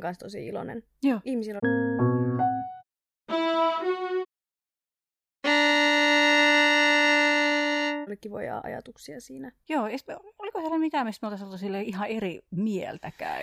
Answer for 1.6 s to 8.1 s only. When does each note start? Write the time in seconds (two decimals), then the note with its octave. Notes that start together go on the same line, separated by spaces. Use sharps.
1.62 A2 A#3 C4 G#6
1.99 B2
2.39 F#5
3.31 E4
3.83 F#4
5.44 D4 A#5